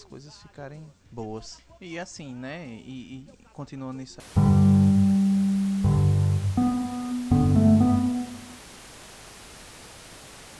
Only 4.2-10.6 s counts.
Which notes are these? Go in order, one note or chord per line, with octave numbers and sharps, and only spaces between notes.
G2 D3 G3
G2 D3
B3
G2 D3 B3
A3
B3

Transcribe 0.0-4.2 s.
coisas ficarem boas. E assim, né? E, e continuando isso